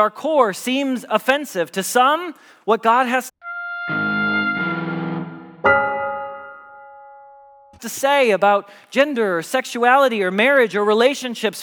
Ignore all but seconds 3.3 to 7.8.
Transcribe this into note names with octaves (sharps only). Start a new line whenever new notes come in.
F5
G#2 D#3
F#2 E3
C#5 G#5 D#6 F6 B6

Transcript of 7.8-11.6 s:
to say about gender or sexuality or marriage or relationships